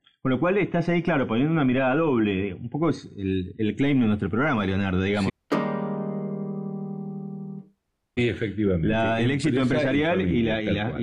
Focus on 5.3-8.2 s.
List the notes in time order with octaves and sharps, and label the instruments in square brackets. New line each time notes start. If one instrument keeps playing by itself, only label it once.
[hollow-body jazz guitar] D#3 G3 G#3 A#3 C#4 D#4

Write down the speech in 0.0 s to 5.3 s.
Con lo cual estás ahí, claro, poniendo una mirada doble. Un poco es el, el claim de nuestro programa, Leonardo, digamos.